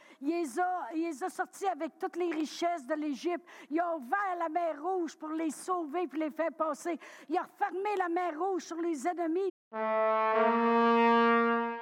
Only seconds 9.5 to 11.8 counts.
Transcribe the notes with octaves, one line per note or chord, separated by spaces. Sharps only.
A3
A#3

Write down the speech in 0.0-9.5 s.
Il les, a, sortis avec toutes les richesses de l'Égypte. Il a ouvert la mer Rouge pour les sauver puis les faire passer. Il a fermé la mer Rouge sur les ennemis.